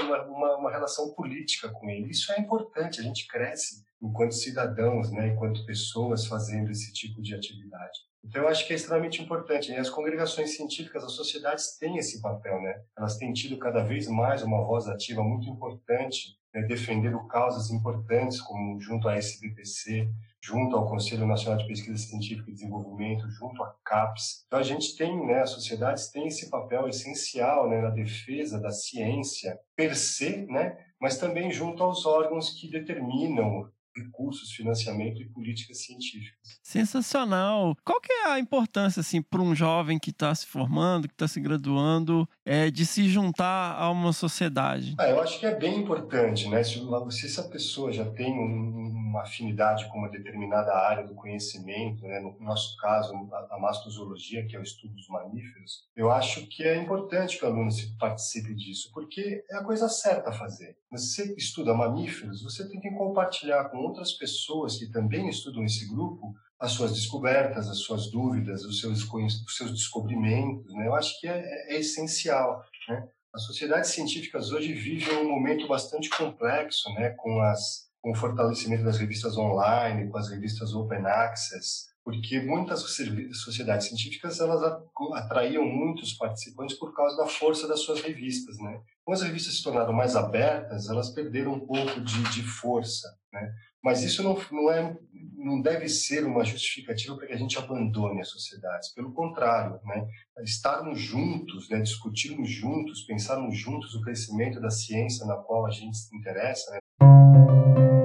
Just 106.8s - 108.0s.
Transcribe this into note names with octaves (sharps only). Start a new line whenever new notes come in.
C#3
C3
D5
C4